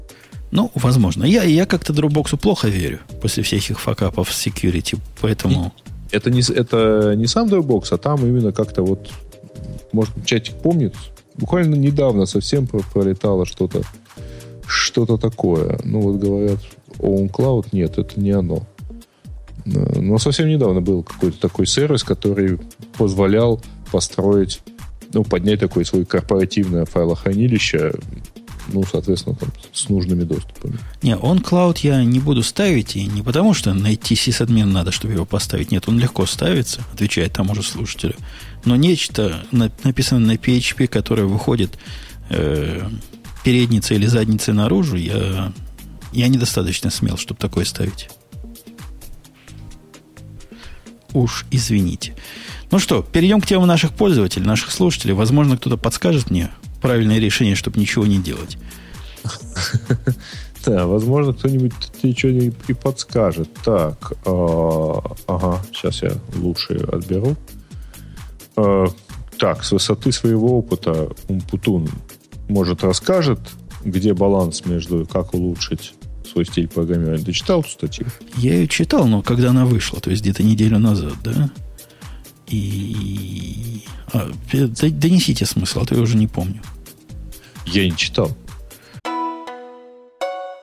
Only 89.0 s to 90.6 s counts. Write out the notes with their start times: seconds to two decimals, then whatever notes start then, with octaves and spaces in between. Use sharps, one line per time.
89.05 B3 E4 B4
89.47 B3
90.21 C#5 F#5